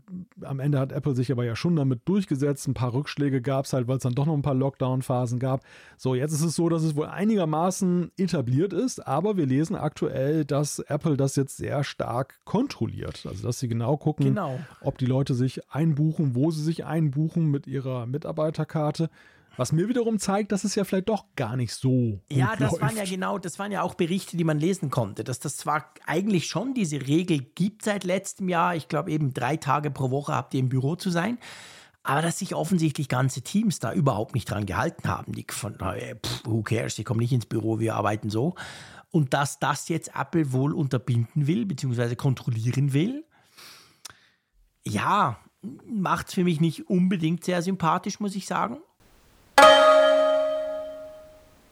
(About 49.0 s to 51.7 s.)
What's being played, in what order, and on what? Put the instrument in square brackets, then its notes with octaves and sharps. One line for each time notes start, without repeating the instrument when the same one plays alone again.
[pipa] C#4 D#5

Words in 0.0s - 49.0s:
am Ende hat Apple sich aber ja schon damit durchgesetzt. Ein paar Rückschläge gab es halt, weil es dann doch noch ein paar Lockdown-Phasen gab. So, jetzt ist es so, dass es wohl einigermaßen etabliert ist, aber wir lesen aktuell, dass Apple das jetzt sehr stark kontrolliert. Also, dass sie genau gucken, Genau. ob die Leute sich einbuchen, wo sie sich einbuchen mit ihrer Mitarbeiterkarte. Was mir wiederum zeigt, dass es ja vielleicht doch gar nicht so gut Ja, das läuft. waren ja genau, das waren ja auch Berichte, die man lesen konnte, dass das zwar eigentlich schon diese Regel gibt seit letztem Jahr, ich glaube eben drei Tage pro Woche habt ihr im Büro zu sein, aber dass sich offensichtlich ganze Teams da überhaupt nicht dran gehalten haben. Die von, pff, who cares, die kommen nicht ins Büro, wir arbeiten so. Und dass das jetzt Apple wohl unterbinden will, beziehungsweise kontrollieren will, ja, macht für mich nicht unbedingt sehr sympathisch, muss ich sagen.